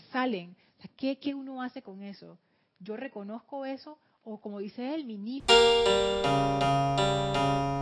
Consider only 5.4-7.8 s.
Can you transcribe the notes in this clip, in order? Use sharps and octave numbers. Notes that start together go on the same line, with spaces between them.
A#3 G4 A#4
G3
C#3
C#3
G3
C#3